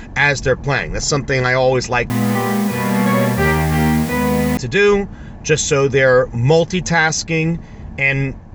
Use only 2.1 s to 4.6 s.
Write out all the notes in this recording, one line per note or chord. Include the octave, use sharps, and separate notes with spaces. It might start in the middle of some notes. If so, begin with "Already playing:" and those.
Already playing: A#2 G#3 B3
G4
B2 G3 A#3 B4
C#5
D#2 D#3 A#3 G4
G4
D#2 D#3 G#3 B3 B4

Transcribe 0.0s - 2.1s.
as they're playing. That's something I always like